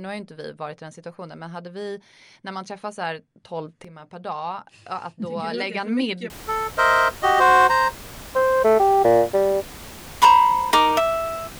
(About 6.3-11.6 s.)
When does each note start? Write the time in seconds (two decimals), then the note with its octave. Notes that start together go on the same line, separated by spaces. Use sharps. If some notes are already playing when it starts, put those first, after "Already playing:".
6.48 A4
6.78 A#4 C5 D#5 E5
7.23 F#4 G4 D#5
7.39 F#4 C5
7.69 C5 A#5
8.36 C5
8.64 A3
8.79 G4
9.04 A#2
9.34 G3
10.22 C5 A#5 B5 C#6
10.73 D#4 A#4 D6
10.97 E5